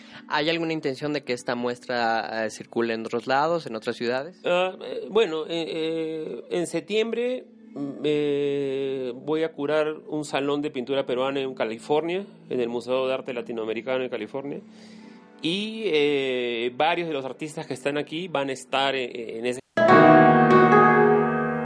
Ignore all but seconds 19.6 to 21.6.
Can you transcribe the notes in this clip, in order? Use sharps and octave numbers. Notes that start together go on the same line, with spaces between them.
E4
E2 D#3 A#3 D#4 F#4
F#4
G#4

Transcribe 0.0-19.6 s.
¿Hay alguna intención de que esta muestra eh, circule en otros lados, en otras ciudades? Eh, bueno, eh, eh, en septiembre mm, eh, voy a curar un salón de pintura peruana en California, en el Museo de Arte Latinoamericano en California. Y eh, varios de los artistas que están aquí van a estar eh, en esa